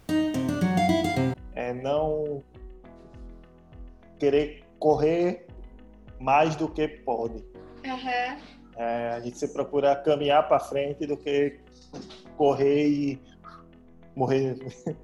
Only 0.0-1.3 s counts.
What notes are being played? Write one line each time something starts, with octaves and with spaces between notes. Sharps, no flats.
D#4
C3
D4
F#3
F5
E4
F5
C3